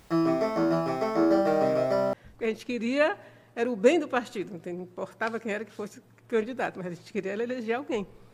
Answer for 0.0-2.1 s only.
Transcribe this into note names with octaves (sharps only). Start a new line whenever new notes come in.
E3
C3
A3
E2
E3
C3
A3
E2
G3
D#3
C3
C3
G3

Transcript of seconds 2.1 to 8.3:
O que a gente queria era o bem do partido, não importava quem era que fosse candidato, mas a gente queria eleger alguém.